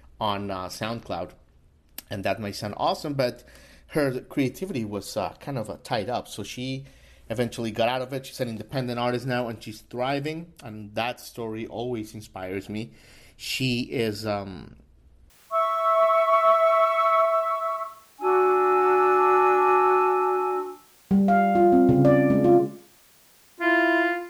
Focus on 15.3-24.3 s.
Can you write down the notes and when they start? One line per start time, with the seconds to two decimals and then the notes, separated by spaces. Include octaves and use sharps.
15.52 E5 C#6 E6
18.20 D4 F#4 G#5 E6
21.11 G3
21.28 F5
21.55 F4
21.72 C4
21.89 C#3
22.05 D5
22.30 G#3
22.44 F4
23.60 E4 F4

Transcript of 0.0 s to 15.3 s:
on uh, SoundCloud, and that might sound awesome, but her creativity was uh, kind of uh, tied up. So she eventually got out of it. She's an independent artist now, and she's thriving, and that story always inspires me she is um